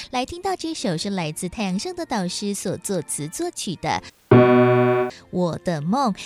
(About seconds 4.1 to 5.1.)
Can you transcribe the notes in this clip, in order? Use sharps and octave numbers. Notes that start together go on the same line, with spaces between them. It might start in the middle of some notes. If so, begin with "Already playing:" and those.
B2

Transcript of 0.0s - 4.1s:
来听到这首是来自太阳盛的导师所作词作曲的